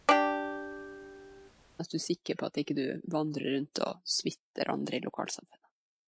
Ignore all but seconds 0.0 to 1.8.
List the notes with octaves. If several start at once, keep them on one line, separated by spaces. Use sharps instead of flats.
D4 G4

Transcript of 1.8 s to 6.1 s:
at du er sikker på at ikke du vandrer rundt og smitter andre i lokalsamfunnet.